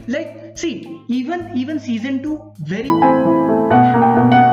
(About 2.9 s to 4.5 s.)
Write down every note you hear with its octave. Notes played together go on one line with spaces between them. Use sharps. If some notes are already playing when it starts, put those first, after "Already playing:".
Already playing: E3 A3 B5
C4 G#5
E3
A3
B2 F#5
A#3
G5
B2
F#5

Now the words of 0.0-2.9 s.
like see even even season two very